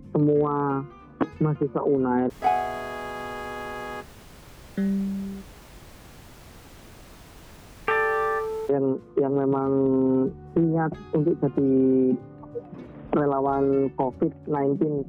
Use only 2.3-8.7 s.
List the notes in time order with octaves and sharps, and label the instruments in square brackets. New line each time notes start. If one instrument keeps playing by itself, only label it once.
[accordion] B2 G#4 [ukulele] E5 F#5 G#5
[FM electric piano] G3
[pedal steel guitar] G4 D5 [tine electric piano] A4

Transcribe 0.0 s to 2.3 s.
semua mahasiswa UNAIR